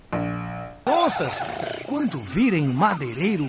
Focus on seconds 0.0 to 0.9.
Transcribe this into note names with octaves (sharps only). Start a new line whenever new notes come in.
A#1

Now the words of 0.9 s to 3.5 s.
onças, quando virem um madeireiro